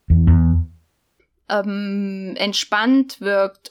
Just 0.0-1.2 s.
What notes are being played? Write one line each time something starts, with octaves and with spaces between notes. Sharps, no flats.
E2
E2